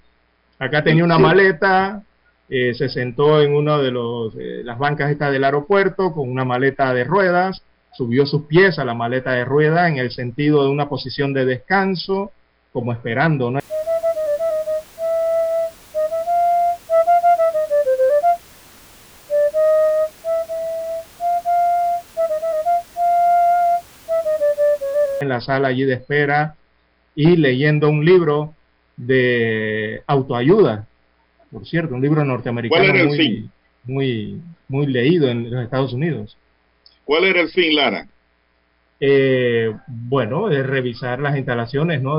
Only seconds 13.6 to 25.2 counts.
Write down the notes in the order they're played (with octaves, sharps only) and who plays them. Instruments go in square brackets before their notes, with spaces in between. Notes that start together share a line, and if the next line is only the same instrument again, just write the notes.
[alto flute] D#5
E5
E5
D#5
D5
E5
D#5
D#5
E5
D#5
E5
F5
E5
F5
F5
E5
D#5
D5
C5
C5
D5
F5
D5
D#5
E5
E5
F5
F5
E5
D#5
E5
D#5
F5
F5
E5
D#5
D5
D5
C#5
D5
C#5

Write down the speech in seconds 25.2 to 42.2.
En la sala allí de espera y leyendo un libro de autoayuda, por cierto, un libro norteamericano muy, muy, muy leído en los Estados Unidos. ¿Cuál era el fin, Lara? Eh, bueno, es revisar las instalaciones ¿no?